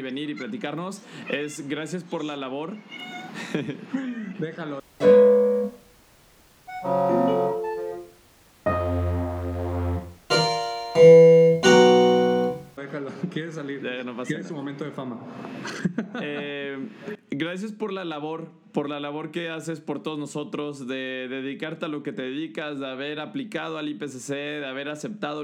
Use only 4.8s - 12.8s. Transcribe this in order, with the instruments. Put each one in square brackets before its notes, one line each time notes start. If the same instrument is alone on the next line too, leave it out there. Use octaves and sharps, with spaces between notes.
[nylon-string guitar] G#3 A#3 B4 C#5 D5 E5
[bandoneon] F#5
C#3 F3 F#3
[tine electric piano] A#3 C4 F4
F4 A4
[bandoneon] A5
F3
[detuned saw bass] F2 [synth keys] D#5
[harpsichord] F4 A#4 D5
E3
B1 F#4 F#5 G5 A#5 D6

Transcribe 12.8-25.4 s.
déjalo. Quiere salir. Quiere su momento de fama. Eh, gracias por la labor, por la labor que haces por todos nosotros, de dedicarte a lo que te dedicas, de haber aplicado al IPCC, de haber aceptado